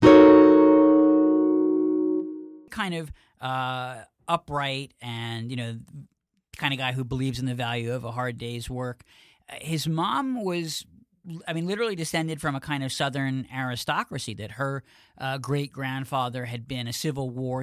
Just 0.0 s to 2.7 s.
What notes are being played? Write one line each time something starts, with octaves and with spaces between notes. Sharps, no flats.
F#3 D#4 F#4 A4 A#4 C#5